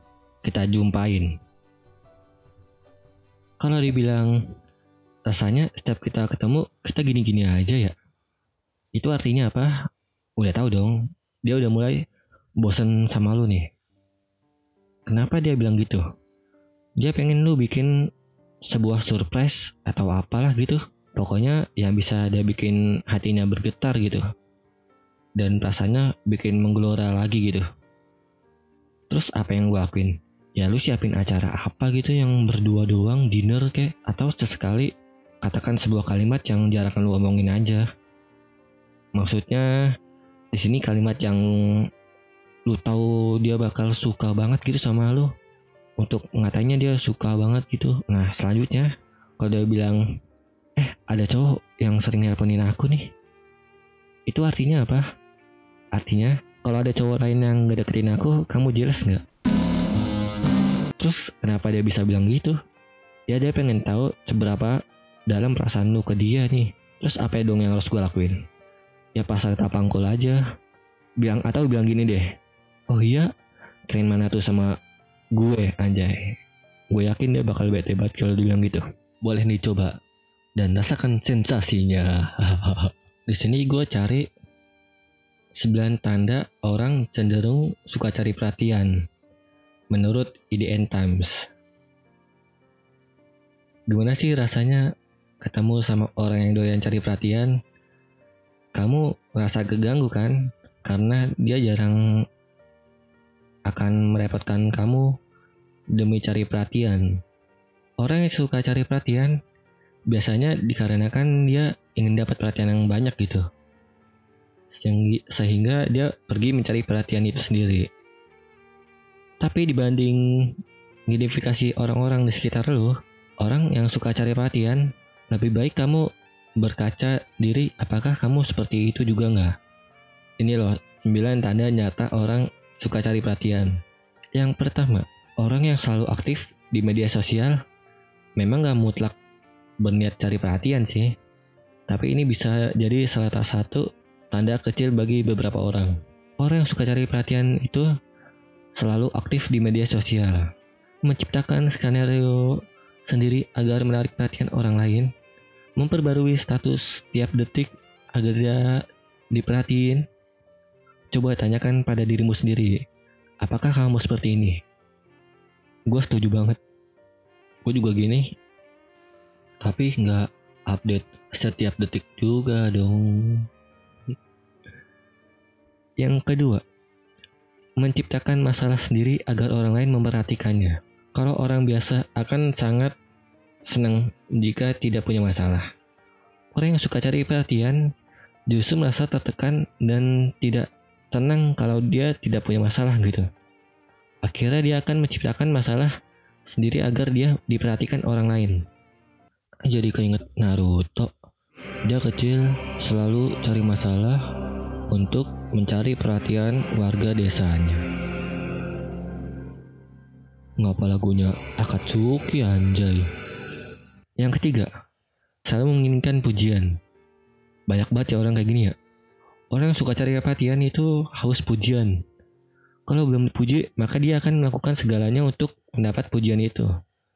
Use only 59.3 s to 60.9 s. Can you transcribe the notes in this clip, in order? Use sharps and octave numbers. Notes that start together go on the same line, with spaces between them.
D1 F3 G#3 B3
G#2
D3 G3 A3 C4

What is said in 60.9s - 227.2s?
Terus kenapa dia bisa bilang gitu? Ya dia pengen tahu seberapa dalam perasaan lu ke dia nih. Terus apa dong yang harus gue lakuin? Ya pasal tapangkul aja. Bilang atau bilang gini deh. Oh iya keren mana tuh sama gue anjay? Gue yakin dia bakal bete banget kalau dibilang gitu. Boleh nih coba dan rasakan sensasinya. Di sini gue cari 9 tanda orang cenderung suka cari perhatian menurut IDN Times. Gimana sih rasanya ketemu sama orang yang doyan cari perhatian? Kamu merasa keganggu kan? Karena dia jarang akan merepotkan kamu demi cari perhatian. Orang yang suka cari perhatian biasanya dikarenakan dia ingin dapat perhatian yang banyak gitu. Sehingga dia pergi mencari perhatian itu sendiri. Tapi dibanding identifikasi orang-orang di sekitar lo, orang yang suka cari perhatian, lebih baik kamu berkaca diri apakah kamu seperti itu juga nggak? Ini loh, 9 tanda nyata orang suka cari perhatian. Yang pertama, orang yang selalu aktif di media sosial memang gak mutlak berniat cari perhatian sih. Tapi ini bisa jadi salah satu tanda kecil bagi beberapa orang. Orang yang suka cari perhatian itu selalu aktif di media sosial. Menciptakan skenario sendiri agar menarik perhatian orang lain. Memperbarui status tiap detik agar dia diperhatiin. Coba tanyakan pada dirimu sendiri, apakah kamu seperti ini? gue setuju banget gue juga gini tapi nggak update setiap detik juga dong Yang kedua, menciptakan masalah sendiri agar orang lain memperhatikannya. Kalau orang biasa akan sangat senang jika tidak punya masalah. Orang yang suka cari perhatian justru merasa tertekan dan tidak tenang kalau dia tidak punya masalah gitu. Akhirnya dia akan menciptakan masalah sendiri agar dia diperhatikan orang lain. Jadi keinget Naruto. Dia kecil selalu cari masalah untuk mencari perhatian warga desanya. Ngapa lagunya Akatsuki anjay? Yang ketiga, selalu menginginkan pujian. Banyak banget ya orang kayak gini ya. Orang yang suka cari perhatian itu haus pujian. Kalau belum dipuji, maka dia akan melakukan segalanya untuk mendapat pujian itu.